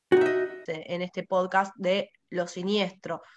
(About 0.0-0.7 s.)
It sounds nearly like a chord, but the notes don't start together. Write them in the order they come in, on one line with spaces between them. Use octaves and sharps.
F#4 D#4 E5 D#5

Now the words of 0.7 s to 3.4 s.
en este podcast de lo siniestro,